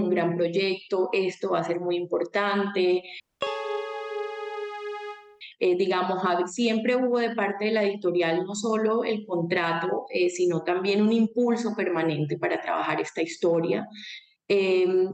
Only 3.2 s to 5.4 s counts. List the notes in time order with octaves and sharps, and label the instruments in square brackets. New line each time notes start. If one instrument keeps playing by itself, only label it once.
[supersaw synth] G#4 [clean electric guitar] A4 C#5